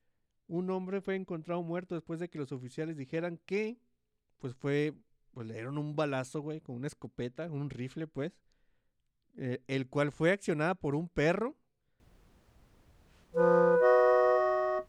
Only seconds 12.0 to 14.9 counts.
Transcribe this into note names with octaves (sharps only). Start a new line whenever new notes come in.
F3 B4
F#4 D#5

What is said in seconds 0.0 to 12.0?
un hombre fue encontrado muerto después de que los oficiales dijeran que, pues fue, pues le dieron un balazo, güey, con una escopeta, un rifle, pues, eh, el cual fue accionada por un perro